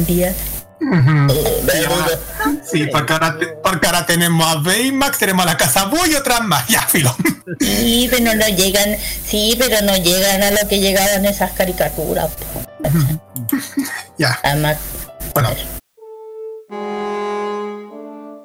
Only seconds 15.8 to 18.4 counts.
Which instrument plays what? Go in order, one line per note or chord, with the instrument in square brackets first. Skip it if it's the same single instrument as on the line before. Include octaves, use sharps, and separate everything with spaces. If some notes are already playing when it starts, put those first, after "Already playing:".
[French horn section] A4
[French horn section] E3 G3 F#4 [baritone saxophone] G#3
[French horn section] A3 D4